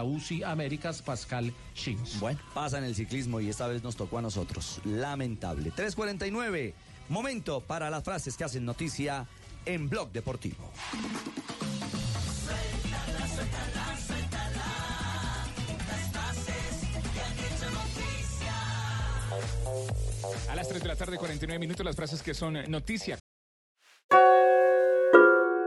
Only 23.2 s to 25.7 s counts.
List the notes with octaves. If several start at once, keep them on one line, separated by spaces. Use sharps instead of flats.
F#4 C5 C#5
F4 G#4 B4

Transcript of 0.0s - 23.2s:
UCI Américas, Pascal Schins. Bueno, pasa en el ciclismo y esta vez nos tocó a nosotros. Lamentable. 349. Momento para las frases que hacen noticia en Blog Deportivo. Suéltala, suéltala. A las 3 de la tarde, 49 minutos, las frases que son noticia.